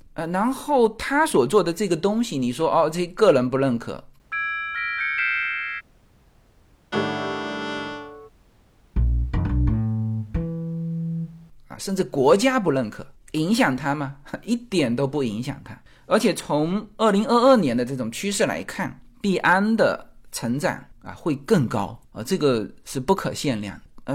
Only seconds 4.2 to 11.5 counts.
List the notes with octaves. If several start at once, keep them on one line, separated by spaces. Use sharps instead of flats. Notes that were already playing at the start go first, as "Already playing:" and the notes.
E6 G#6 D7
F6 A#6 B6 D7
G6 G#6 C#7
F6 G6 B6 C7 D7 E7
A2 D#3 G3 D4 A4 C#5 F#5
A#1
F2 D#3
B1 D4
A2
E3